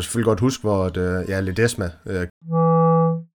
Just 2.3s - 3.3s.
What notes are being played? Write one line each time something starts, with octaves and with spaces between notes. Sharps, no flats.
E3